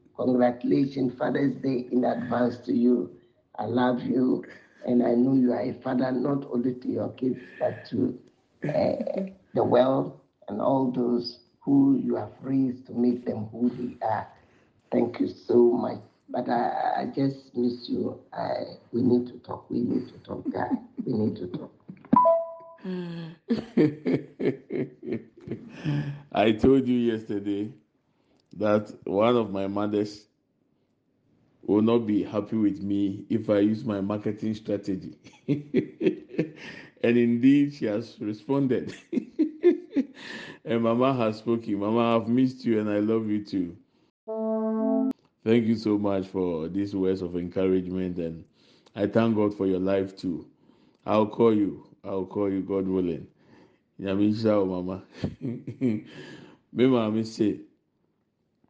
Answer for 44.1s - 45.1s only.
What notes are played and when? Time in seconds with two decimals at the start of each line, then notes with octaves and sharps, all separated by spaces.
44.29 A3
44.74 C4